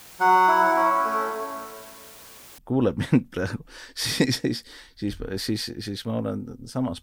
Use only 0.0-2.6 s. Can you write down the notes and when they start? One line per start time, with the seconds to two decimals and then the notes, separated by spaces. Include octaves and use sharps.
0.20 F#3 F#5
0.48 E4
0.76 C#4
1.04 A3